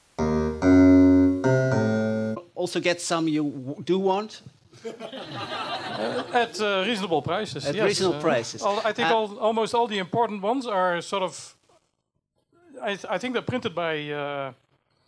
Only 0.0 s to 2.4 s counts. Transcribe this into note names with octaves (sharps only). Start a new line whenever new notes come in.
D#2
F#2
C3
A2